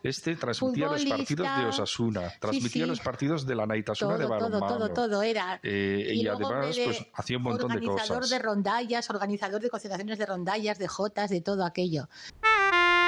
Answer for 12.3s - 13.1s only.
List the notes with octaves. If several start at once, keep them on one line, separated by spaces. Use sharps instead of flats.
A4
G4
F4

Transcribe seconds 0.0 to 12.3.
Este transmitía los partidos de Osasuna, transmitía sí. los partidos de la Naitasuna todo, de todo, balonmano. todo, todo era. Eh, y luego, además, de pues hacía un montón de organizador cosas. de rondallas, organizador de concentraciones de rondallas, de gotas, de todo aquello.